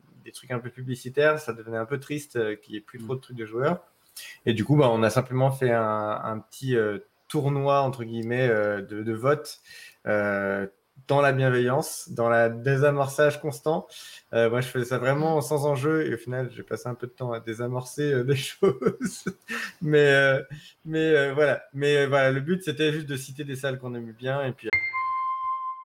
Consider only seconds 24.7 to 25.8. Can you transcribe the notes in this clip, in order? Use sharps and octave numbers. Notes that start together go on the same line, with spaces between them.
C7
C6